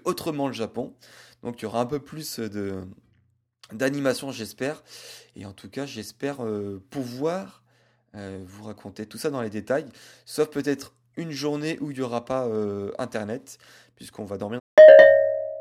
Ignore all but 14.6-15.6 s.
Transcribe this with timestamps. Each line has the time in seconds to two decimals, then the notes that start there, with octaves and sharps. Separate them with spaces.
14.78 D#5
14.88 C#5
14.99 E5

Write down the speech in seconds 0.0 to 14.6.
Autrement le Japon. Donc il y aura un peu plus de d'animation, j'espère. Et en tout cas, j'espère euh, pouvoir euh, vous raconter tout ça dans les détails, sauf peut-être une journée où il n'y aura pas euh, Internet, puisqu'on va dormir